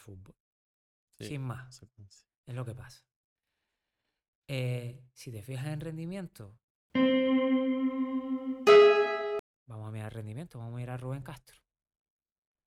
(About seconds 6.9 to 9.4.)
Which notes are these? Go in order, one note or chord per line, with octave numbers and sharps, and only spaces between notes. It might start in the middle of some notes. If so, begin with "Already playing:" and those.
C4
G#4 E5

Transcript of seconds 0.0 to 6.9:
fútbol. Sí, Sin más. Es lo que pasa. Eh, si te fijas en rendimiento,